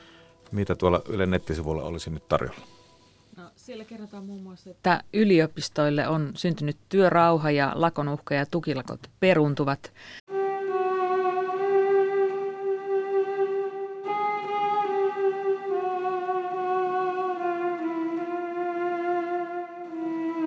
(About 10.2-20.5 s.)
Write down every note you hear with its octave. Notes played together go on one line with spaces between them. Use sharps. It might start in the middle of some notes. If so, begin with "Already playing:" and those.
G4
F#4
G4
G4
G#4
G#4
G4
F#4
F#4
F4
E4
F4
E4